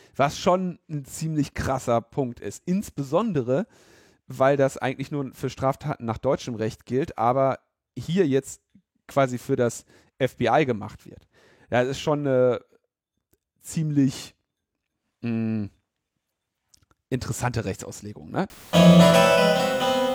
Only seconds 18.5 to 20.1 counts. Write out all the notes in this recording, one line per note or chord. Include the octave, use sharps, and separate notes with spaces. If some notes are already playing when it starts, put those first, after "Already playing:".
F2 E3 A#3 C#4 D#4 C#5
D4 E4 F#4 G#4 A#4 D5
B4 C#5 E5 G5 A5 D6
G#3 B4
C4 F#4
B3 C4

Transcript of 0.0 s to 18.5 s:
Was schon ein ziemlich krasser Punkt ist. Insbesondere, weil das eigentlich nur für Straftaten nach deutschem Recht gilt, aber hier jetzt quasi für das FBI gemacht wird. Ja, das ist schon eine ziemlich mh, interessante Rechtsauslegung, ne?